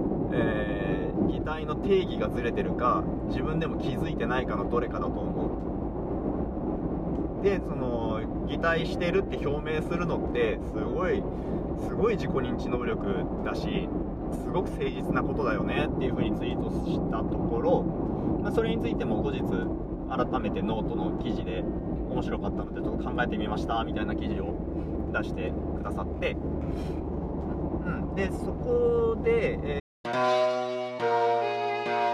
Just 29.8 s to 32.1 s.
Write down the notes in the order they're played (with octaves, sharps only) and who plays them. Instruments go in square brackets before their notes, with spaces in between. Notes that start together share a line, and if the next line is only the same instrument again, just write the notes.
[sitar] A#2
B2
[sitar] A#2 [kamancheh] A#4
[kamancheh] G#4
[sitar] A#2